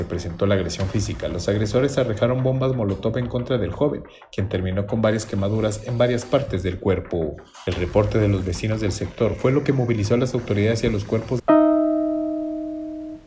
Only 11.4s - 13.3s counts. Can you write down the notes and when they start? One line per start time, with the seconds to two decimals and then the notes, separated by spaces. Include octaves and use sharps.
11.48 D#4 D#5 E5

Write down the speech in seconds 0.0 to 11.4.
presentó la agresión física, los agresores arrejaron bombas molotov en contra del joven, quien terminó con varias quemaduras en varias partes del cuerpo. El reporte de los vecinos del sector fue lo que movilizó a las autoridades y a los cuerpos